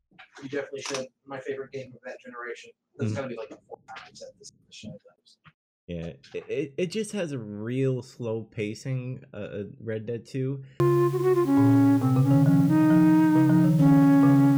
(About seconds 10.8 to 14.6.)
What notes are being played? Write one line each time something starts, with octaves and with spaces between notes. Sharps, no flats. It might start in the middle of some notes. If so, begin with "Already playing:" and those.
Already playing: C#3 F4
F#4
F4
F#4
F4
C#4
A#2
C3 C4
C#3
C#4
D#3
F3 C#4
D#4
F3
C#3
F3
D#3
D#3 C#4
C#3